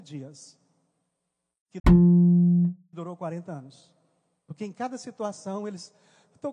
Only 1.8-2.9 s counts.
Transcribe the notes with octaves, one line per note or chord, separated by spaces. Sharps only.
F3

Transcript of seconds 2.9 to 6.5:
durou 40 anos. Porque em cada situação eles, estou